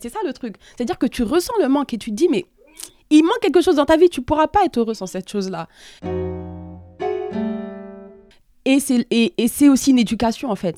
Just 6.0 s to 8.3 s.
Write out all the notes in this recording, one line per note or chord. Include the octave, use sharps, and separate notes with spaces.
F2 D#4 F#4
F4 F#4 G#4 E5 F#5
G3 A3 G4